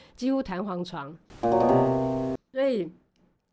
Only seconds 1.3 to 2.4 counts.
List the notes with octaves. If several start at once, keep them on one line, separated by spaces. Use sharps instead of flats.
A#2
F#3
B2
C3